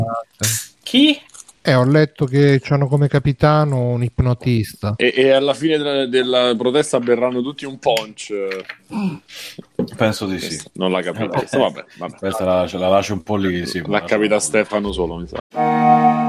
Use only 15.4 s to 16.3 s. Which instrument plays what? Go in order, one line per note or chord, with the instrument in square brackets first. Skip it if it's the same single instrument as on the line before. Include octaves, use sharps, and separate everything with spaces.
[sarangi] D#3 [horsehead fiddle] A#3 [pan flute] F#5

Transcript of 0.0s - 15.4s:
Chi? Eh, ho letto che hanno come capitano un ipnotista. E, e alla fine della, della protesta berranno tutti un punch. Penso di sì. Non l'ha capito. questo, Vabbè, vabbè. Questa la, ce la lascio un po' lì. Sì, L'ha capita Stefano solo, mi sa.